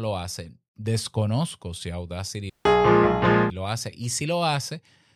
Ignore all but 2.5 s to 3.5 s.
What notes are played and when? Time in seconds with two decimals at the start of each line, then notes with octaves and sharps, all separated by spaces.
2.65 B1 G#4
2.84 A#2 F3 G#3
3.03 B1
3.22 A#2 F3 G#3